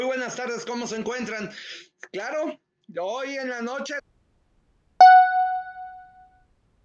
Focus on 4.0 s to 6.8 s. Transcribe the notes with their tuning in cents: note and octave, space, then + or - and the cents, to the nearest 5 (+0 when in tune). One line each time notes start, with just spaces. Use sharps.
F#5 +0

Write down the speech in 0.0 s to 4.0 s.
buenas tardes, ¿cómo se encuentran? Claro, hoy en la noche